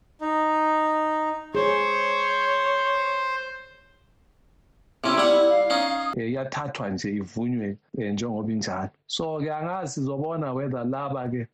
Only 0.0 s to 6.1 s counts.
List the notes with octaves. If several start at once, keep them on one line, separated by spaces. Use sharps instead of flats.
D#4
G#4 C5 C#5
C3 C#4 E4
G3 F#5
E4
F5
C#4 D#4
D#6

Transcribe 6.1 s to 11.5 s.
Iyathathwa nje ivunywe njengoba injalo. So-ke angazi sizobona whether laba-ke